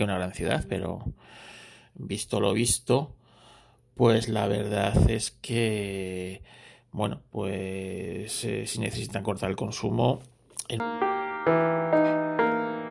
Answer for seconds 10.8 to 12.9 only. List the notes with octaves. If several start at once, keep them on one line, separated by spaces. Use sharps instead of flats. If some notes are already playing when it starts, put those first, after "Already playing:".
Already playing: A#3
G4
E3
D#4
A#3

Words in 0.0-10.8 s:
una gran ciudad, pero visto lo visto, pues la verdad es que, bueno, pues eh, si necesitan cortar el consumo en